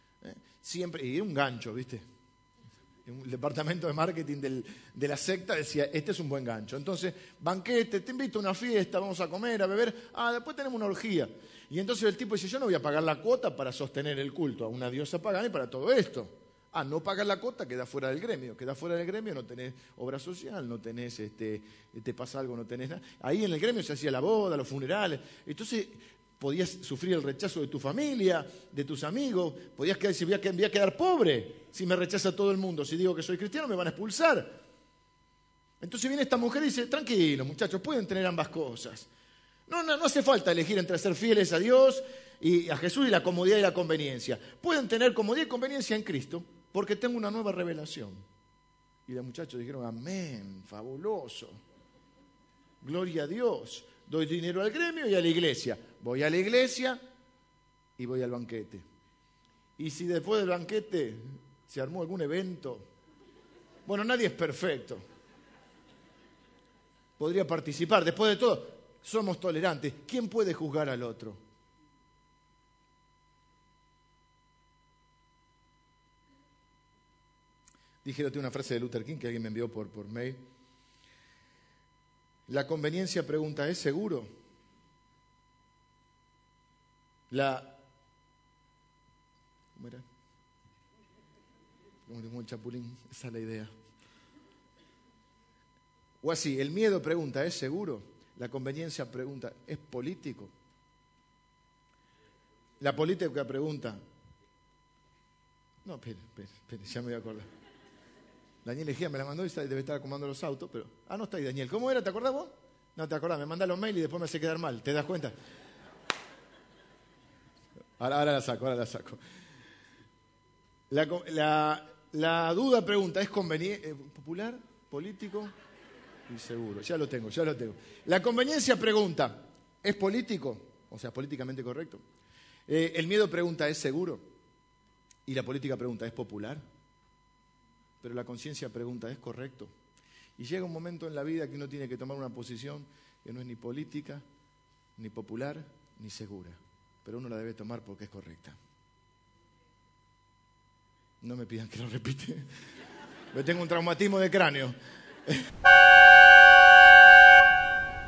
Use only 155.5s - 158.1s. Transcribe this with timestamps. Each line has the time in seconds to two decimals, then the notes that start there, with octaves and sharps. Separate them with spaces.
155.65 C#5 F#5 G5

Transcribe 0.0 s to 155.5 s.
¿eh? Siempre, y un gancho, ¿viste? El departamento de marketing de la secta decía, este es un buen gancho. Entonces, banquete, te invito a una fiesta, vamos a comer, a beber, ah, después tenemos una orgía. Y entonces el tipo dice, yo no voy a pagar la cuota para sostener el culto a una diosa pagana y para todo esto. Ah, no pagar la cuota, queda fuera del gremio. Queda fuera del gremio, no tenés obra social, no tenés, este, te pasa algo, no tenés nada. Ahí en el gremio se hacía la boda, los funerales. Entonces podías sufrir el rechazo de tu familia, de tus amigos. Podías quedar, si voy a, quedar pobre si me rechaza todo el mundo. Si digo que soy cristiano, me van a expulsar. Entonces viene esta mujer y dice, tranquilo muchachos, pueden tener ambas cosas. No, no, no hace falta elegir entre ser fieles a Dios y a Jesús y la comodidad y la conveniencia. Pueden tener comodidad y conveniencia en Cristo porque tengo una nueva revelación. Y los muchachos dijeron, amén, fabuloso. Gloria a Dios. Doy dinero al gremio y a la iglesia. Voy a la iglesia y voy al banquete. Y si después del banquete se armó algún evento, bueno, nadie es perfecto. Podría participar. Después de todo, somos tolerantes. ¿Quién puede juzgar al otro? Dije una frase de Luther King que alguien me envió por, por mail. La conveniencia pregunta, ¿es seguro? La... ¿Cómo era? Como el chapulín, esa es la idea. O así, el miedo pregunta, ¿es seguro? La conveniencia pregunta, ¿es político? La política pregunta, no, espere, espere, ya me voy a acordar. Daniel Egea me la mandó y debe estar acomodando los autos, pero... Ah, no está ahí Daniel. ¿Cómo era? ¿Te acordás vos? No te acordás, me manda los mails y después me hace quedar mal. ¿Te das cuenta? Ahora, la saco, ahora la saco. La, la, duda pregunta, ¿es conveniente, eh, popular, político y seguro? Ya lo tengo, ya lo tengo. La conveniencia pregunta, ¿es político? O sea, políticamente correcto. Eh, el miedo pregunta, ¿es seguro? Y la política pregunta, ¿es popular? Pero la conciencia pregunta, ¿es correcto? Y llega un momento en la vida que uno tiene que tomar una posición que no es ni política, ni popular, ni segura. Pero uno la debe tomar porque es correcta. No me pidan que lo repite. Yo tengo un traumatismo de cráneo.